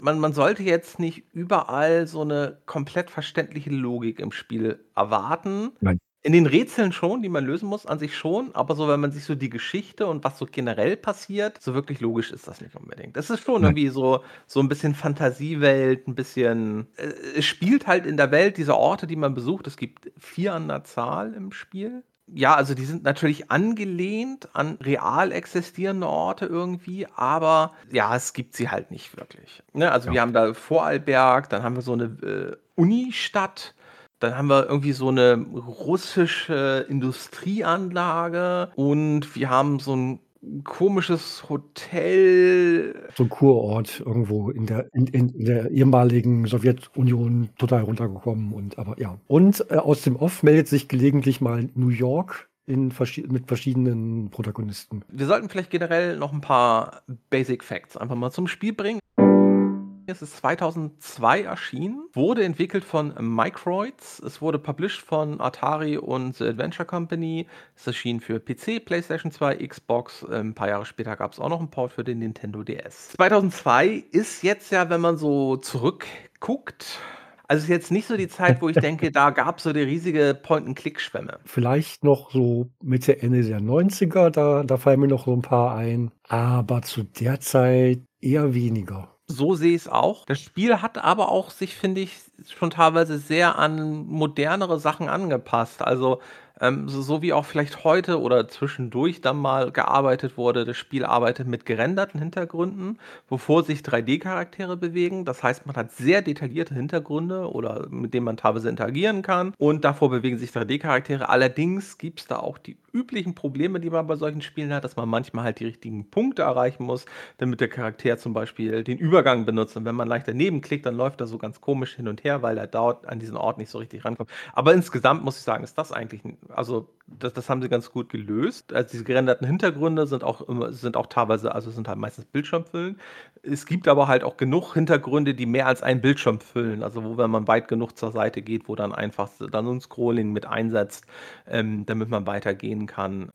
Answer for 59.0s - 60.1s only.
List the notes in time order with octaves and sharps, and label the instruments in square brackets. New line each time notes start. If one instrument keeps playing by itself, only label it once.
[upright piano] A#2 G3 B3 D4